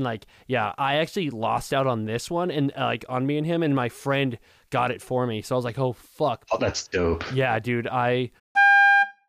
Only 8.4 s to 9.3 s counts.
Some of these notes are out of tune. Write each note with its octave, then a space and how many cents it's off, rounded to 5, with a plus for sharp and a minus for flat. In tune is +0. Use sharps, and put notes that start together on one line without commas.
G5 +40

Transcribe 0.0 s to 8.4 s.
like, yeah, I actually lost out on this one, and uh, like on me and him, and my friend got it for me. So I was like, oh fuck, Oh, that's dope. yeah, dude. I